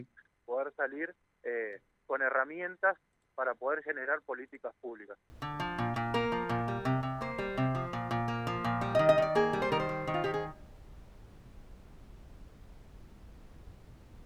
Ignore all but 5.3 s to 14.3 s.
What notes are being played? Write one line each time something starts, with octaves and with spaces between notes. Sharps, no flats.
D3
F3
A#2
A#2
A#3 A#4
F3
A#2
G3
C3
C3
A#3 C5
G3
C3
F3
A#2
A#2
A#3
F3
A#2
G3
D#3 D#5
D#5
D#3 D5
A#3 G#4
G3
C5
D#3 A#4
C5
G3
D#3
F4
D#3 G4
G#4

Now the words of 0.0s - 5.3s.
-huh. poder salir eh, con herramientas para poder generar políticas públicas.